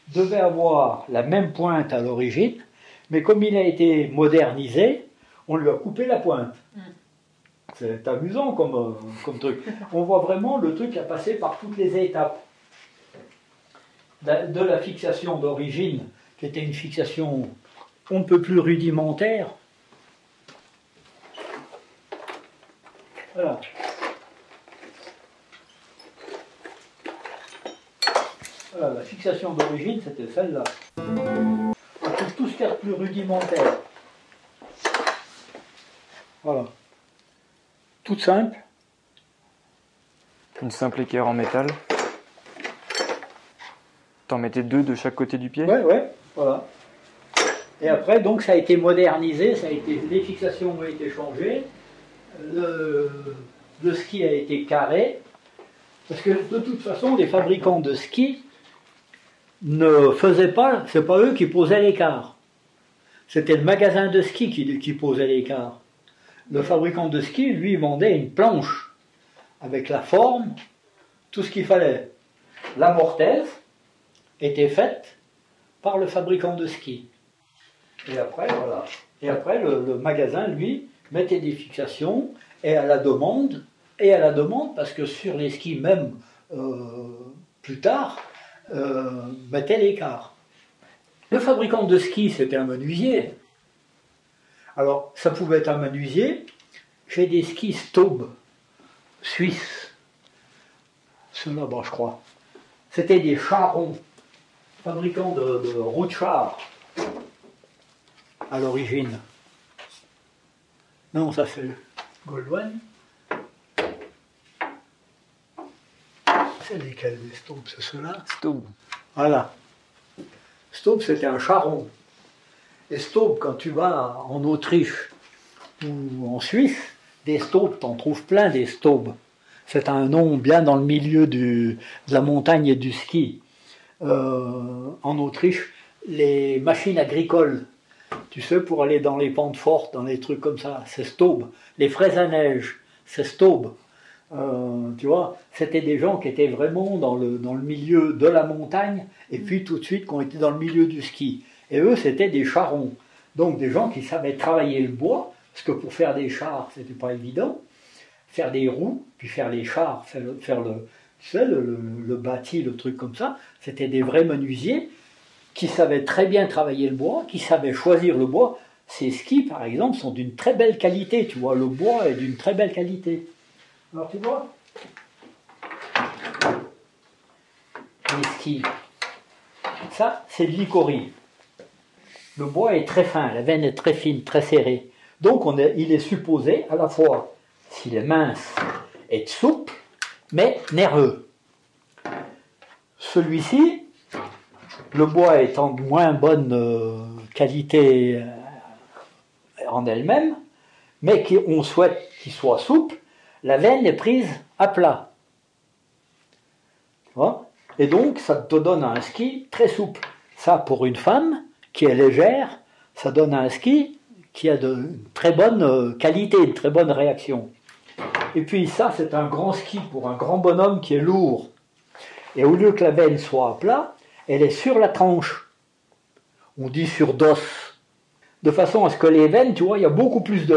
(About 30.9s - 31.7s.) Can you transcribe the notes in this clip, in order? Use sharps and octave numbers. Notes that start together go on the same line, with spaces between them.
E3
A3
C4
F#4
A3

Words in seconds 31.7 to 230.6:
On trouve tout ce qui est plus rudimentaire. Voilà. Toute simple. Une simple équerre en métal. T'en mettais deux de chaque côté du pied? Ouais, ouais, voilà. Et après, donc, ça a été modernisé, ça a été, les fixations ont été changées, le, le ski a été carré, parce que de toute façon, les fabricants de ski ne faisaient pas, c'est pas eux qui posaient l'écart. C'était le magasin de ski qui, qui posait l'écart. Le fabricant de ski, lui, vendait une planche avec la forme, tout ce qu'il fallait. La mortaise était faite par le fabricant de ski. Et après, voilà. Et après, le, le magasin, lui, mettait des fixations et à la demande, et à la demande, parce que sur les skis, même euh, plus tard, euh, mettait l'écart. Le fabricant de skis, c'était un menuisier. Alors, ça pouvait être un menuisier. J'ai des skis Staub, suisses. Ceux-là, bon, je crois. C'était des charrons, fabricants de, de roues de char, à l'origine. Non, ça c'est Goldwyn. C'est lesquels les Staub, c'est ceux-là? Staub. Voilà. Staub, c'était un charron. Et Staub, quand tu vas en Autriche ou en Suisse, des Staub, t'en trouves plein des Staub. C'est un nom bien dans le milieu de la montagne et du ski. Euh, en Autriche, les machines agricoles, tu sais, pour aller dans les pentes fortes, dans les trucs comme ça, c'est Staub. Les fraises à neige, c'est Staub. Euh, tu vois, c'était des gens qui étaient vraiment dans le, dans le milieu de la montagne et puis tout de suite qui ont été dans le milieu du ski. Et eux, c'était des charrons. Donc des gens qui savaient travailler le bois, parce que pour faire des chars, c'était pas évident. Faire des roues, puis faire les chars, faire le, bâti, le truc comme ça, c'était des vrais menuisiers qui savaient très bien travailler le bois, qui savaient choisir le bois. Ces skis, par exemple, sont d'une très belle qualité, tu vois, le bois est d'une très belle qualité. Alors tu vois? Les skis. Ça, c'est de l'icorie. Le bois est très fin, la veine est très fine, très serrée. Donc il est supposé à la fois s'il est mince, est souple, mais nerveux. Celui-ci, le bois étant de moins bonne euh, qualité euh, en elle-même, mais qu'on souhaite qu'il soit souple, la veine est prise à plat. Et donc, ça te donne un ski très souple. Ça, pour une femme qui est légère, ça donne un ski qui a de très bonne euh, qualité, de très bonne réaction. Et puis ça, c'est un grand ski pour un grand bonhomme qui est lourd. Et au lieu que la veine soit à plat, elle est sur la tranche. On dit sur d'os. De façon à ce que les veines, tu vois, il y a beaucoup plus de